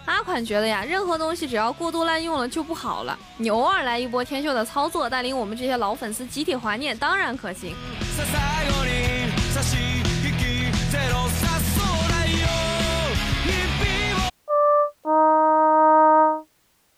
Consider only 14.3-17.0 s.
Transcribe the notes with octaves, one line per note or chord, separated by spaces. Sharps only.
D5
D#4